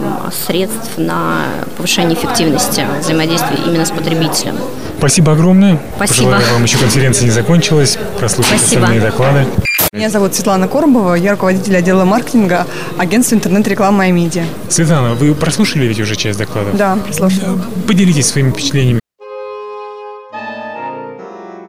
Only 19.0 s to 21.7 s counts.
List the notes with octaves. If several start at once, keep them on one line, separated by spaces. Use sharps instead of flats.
G#4 C5
A2 A#3 D4 D#5 G#5 A5
A#2 D3 G#3 C4 A#4
F#3 G#3 E4 F4 G4